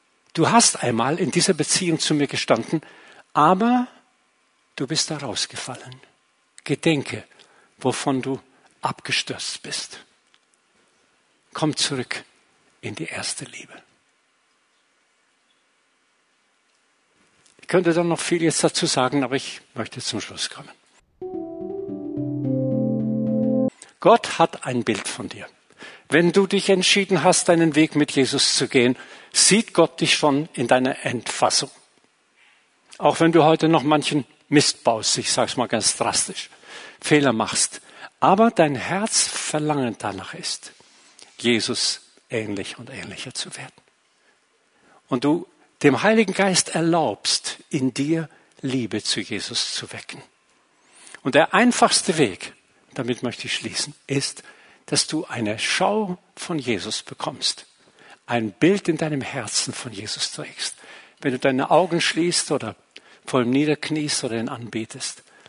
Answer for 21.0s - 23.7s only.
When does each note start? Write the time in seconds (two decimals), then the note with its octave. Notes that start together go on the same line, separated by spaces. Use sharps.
21.22 F#4
21.33 G3 E4
21.61 G3 F#4
21.70 G4
21.78 F#4
21.88 G3 D4
22.05 E4
22.17 C3 D4
22.44 C3 C4
22.71 A3
23.00 A3 C4
23.27 A3 C4
23.43 C4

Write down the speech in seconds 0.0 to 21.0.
du hast einmal in dieser Beziehung zu mir gestanden, aber du bist da rausgefallen. Gedenke, wovon du abgestürzt bist. Komm zurück in die erste Liebe. Ich könnte dann noch viel jetzt dazu sagen, aber ich möchte zum Schluss kommen.